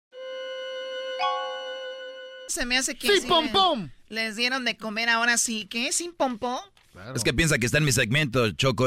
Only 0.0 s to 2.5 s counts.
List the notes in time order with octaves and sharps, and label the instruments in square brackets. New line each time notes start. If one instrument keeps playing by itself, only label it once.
[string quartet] C5 F#6
[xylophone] F#5 G#5 C#6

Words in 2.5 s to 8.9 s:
Se me hace que... ¡Sí, pom, pom! Les dieron de comer ahora sí. ¿Qué? ¿Sin pom, pom? Es que piensa que está en mi segmento, Choco.